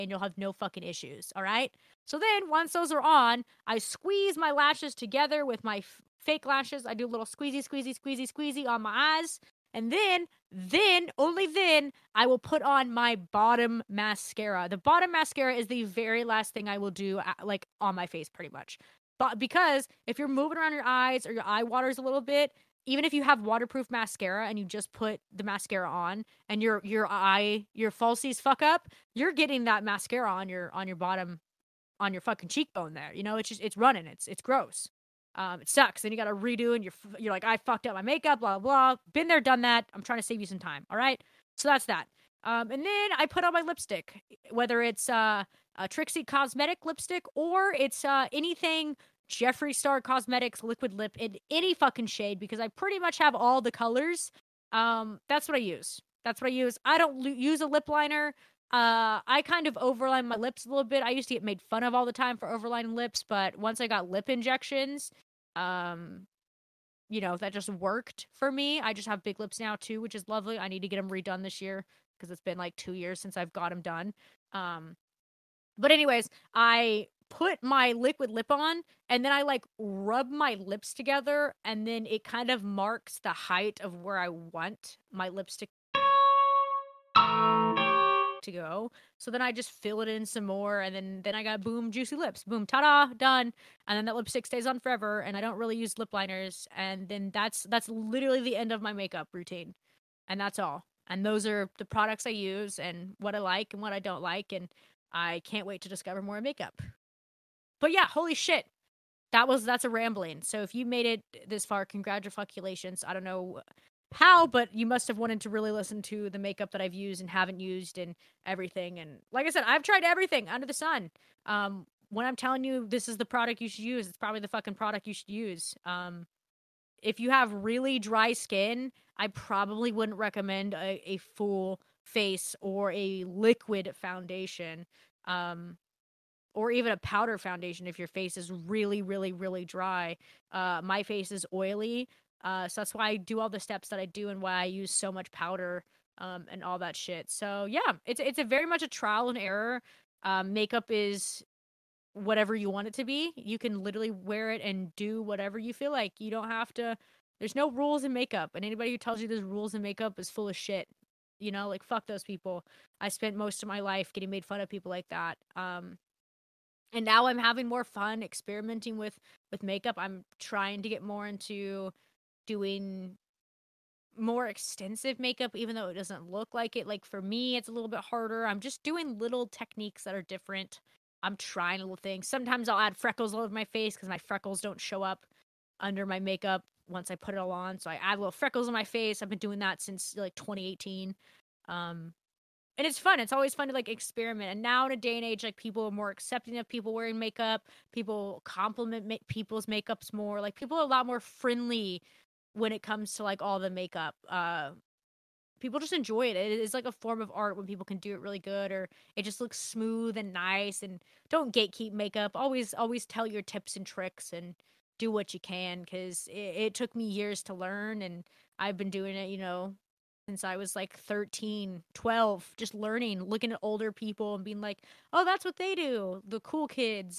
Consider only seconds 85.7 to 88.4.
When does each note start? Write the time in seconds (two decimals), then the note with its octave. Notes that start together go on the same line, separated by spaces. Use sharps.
85.95 C#5
87.16 E3 A3 A#5 C#6 E6
87.77 G4 C#5